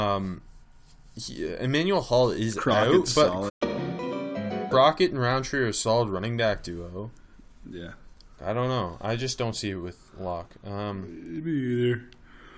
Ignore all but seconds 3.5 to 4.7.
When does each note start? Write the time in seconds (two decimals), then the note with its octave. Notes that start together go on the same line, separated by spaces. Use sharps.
3.63 D#2 G#3 B3 F#4 A#4 D5
3.77 C#3 F3 C#4 F4 F#4
3.99 C4 B4
4.11 G3 C#4 D5
4.35 G#2 G#3 C5 E5
4.50 G3 A3 F#4 G#4 B4 F#5